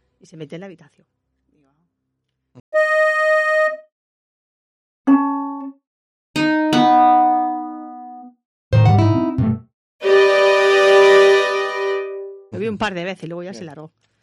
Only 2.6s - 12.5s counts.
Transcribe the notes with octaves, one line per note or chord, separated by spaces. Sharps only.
D#5
C#4 A5
D#4
B3
A2 D#3 C5
G#2 B2 G3 F#5
D#4 E4
C4
G2 B2 A3
G4 B4 D5 D#5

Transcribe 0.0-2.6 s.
y se metía en la habitación. Ah.